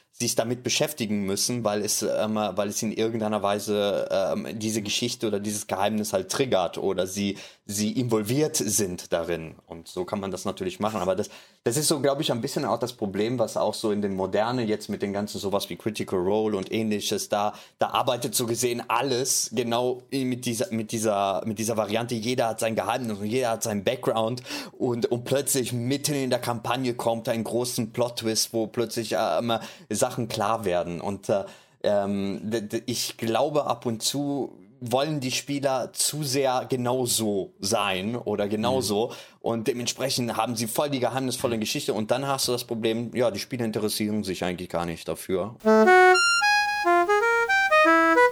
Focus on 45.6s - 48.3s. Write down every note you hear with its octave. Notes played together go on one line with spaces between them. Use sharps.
A3
F#4
F6
G#5
G#5
F4
G#4
A#4
G5
D#5
E4
B4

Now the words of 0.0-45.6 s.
sich damit beschäftigen müssen, weil es, ähm, weil es in irgendeiner Weise ähm, diese Geschichte oder dieses Geheimnis halt triggert oder sie, sie involviert sind darin. Und so kann man das natürlich machen. Aber das, das ist so, glaube ich, ein bisschen auch das Problem, was auch so in den Moderne jetzt mit den ganzen sowas wie Critical Role und ähnliches, da, da arbeitet so gesehen alles genau mit dieser, mit dieser, mit dieser Variante. Jeder hat sein Geheimnis und jeder hat seinen Background und, und plötzlich mitten in der Kampagne kommt ein großen Plot-Twist, wo plötzlich ähm, Sachen klar werden. Und äh, ähm, ich glaube, ab und zu wollen die Spieler zu sehr genauso sein oder genauso mhm. und dementsprechend haben sie voll die geheimnisvolle Geschichte. Und dann hast du das Problem, ja, die Spieler interessieren sich eigentlich gar nicht dafür,